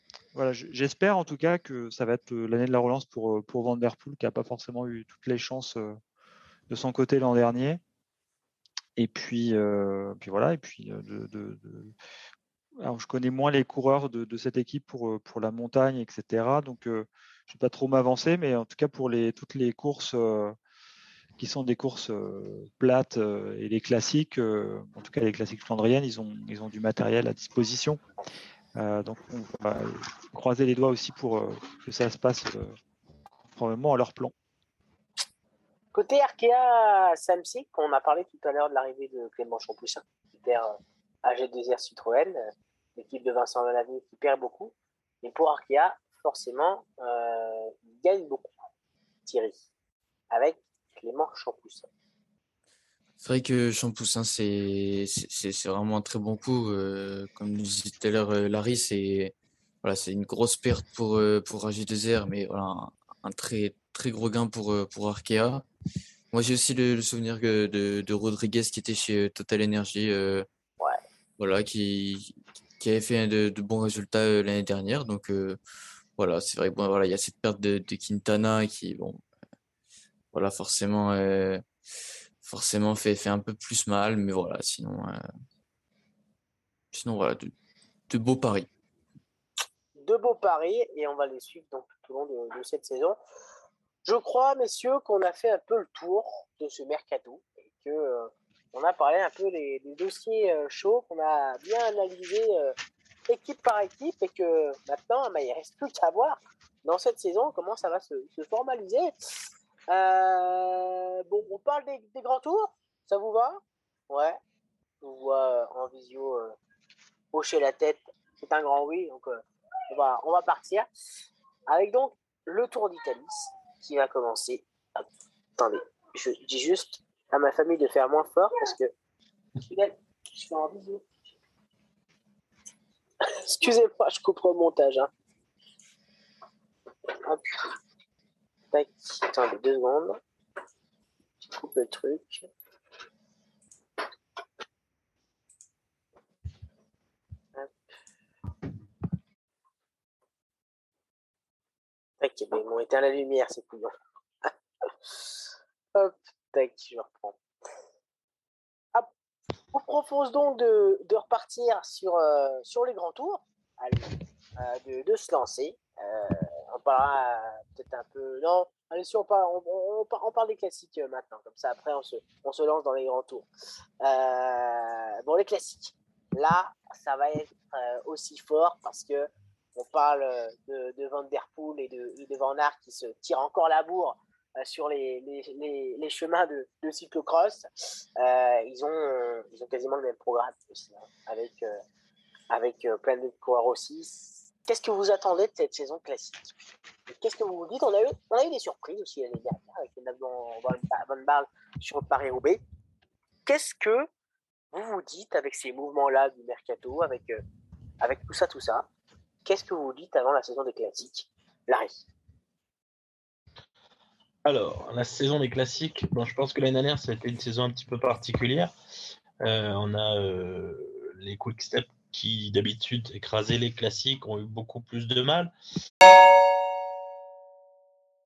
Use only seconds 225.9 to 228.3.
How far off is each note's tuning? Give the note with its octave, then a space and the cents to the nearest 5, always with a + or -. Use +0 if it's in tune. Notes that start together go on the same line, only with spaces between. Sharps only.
C#5 +35 F#5 +0 A#5 +0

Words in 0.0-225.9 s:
voilà, j'espère en tout cas que ça va être l'année de la relance pour pour Vanderpool qui a pas forcément eu toutes les chances de son côté l'an dernier. Et puis, euh, puis voilà. Et puis, euh, de, de, de, alors je connais moins les coureurs de, de, cette équipe pour euh, pour la montagne, etc. Donc, euh, je vais pas trop m'avancer, mais en tout cas pour les toutes les courses euh, qui sont des courses plates et les classiques, en tout cas les classiques flandriennes, ils ont ils ont du matériel à disposition. donc, on va croiser les doigts aussi pour que ça se passe probablement à leur plan. Côté Arkea Samsic, on a parlé tout à l'heure de l'arrivée de Clément Champoussin, qui perd AG2R Citroën, euh, l'équipe de Vincent Delavie qui perd beaucoup. Mais pour Arkea, forcément, euh, il gagne beaucoup, Thierry, avec Clément Champoussin. C'est vrai que Champoussin, c'est vraiment un très bon coup. Euh, comme disait tout à l'heure Larry, c'est voilà, une grosse perte pour pour AG2R, mais voilà un très très gros gain pour pour Arkea. Moi, j'ai aussi le, souvenir de, de, Rodriguez qui était chez Total Energy. Euh, voilà, qui, qui avait fait de, de bons résultats euh, l'année dernière. Donc, euh, voilà, c'est vrai. Bon, voilà, il y a cette perte de, de Quintana qui, bon, voilà, forcément, forcément fait, fait un peu plus mal. Mais voilà, sinon, sinon, voilà, de, de beaux paris. De beaux paris et on va les suivre donc, tout au long de, de cette saison. Je crois, messieurs, qu'on a fait un peu le tour de ce mercato et que euh, on a parlé un peu des, dossiers euh, chauds, qu'on a bien analysé euh, équipe par équipe et que maintenant, bah, il reste plus qu'à voir dans cette saison comment ça va se, formaliser. Bon, on parle des, grands tours. Ça vous va? Ouais. Je vous vois en visio hocher la tête. C'est un grand oui. Donc, on, va, on va partir. Avec donc le Tour d'Italie qui va commencer. Attendez, je dis juste à ma famille de faire moins fort parce que je. Excusez-moi, je coupe le montage. Hein. Hop. Tac. Attendez deux secondes. Je coupe le truc. Hop. Tac, ils m'ont éteint la lumière, c'est couillons. Hop, tac, je reprends. Hop. On propose donc de, de repartir sur, euh, sur les grands tours, Allez, euh, de, de, se lancer. Euh, on parlera peut-être un peu. Non, allez, si on parle, on, on, on parle des classiques maintenant, comme ça après on se, on se lance dans les grands tours. Bon, les classiques. Là, ça va être aussi fort parce que on parle de, de Van Der Poel et de, Van Aert qui se tirent encore la bourre euh, sur les, chemins de, de cyclocross. Euh, ils, ont, quasiment le même programme aussi, avec, plein de coureurs aussi Qu'est-ce que vous attendez de cette saison classique? Qu'est-ce que vous vous dites? On a, eu, des surprises aussi l'année dernière avec Van Barle sur Paris-Roubaix. Qu'est-ce que vous vous dites avec ces mouvements-là du mercato, euh, avec tout ça, tout ça? Qu'est-ce que vous dites avant la saison des classiques Larry? Alors, la saison des classiques, bon, je pense que l'année dernière, ça a été une saison un petit peu particulière. Euh, on a euh, les quick steps qui d'habitude écrasaient les classiques ont eu beaucoup plus de mal.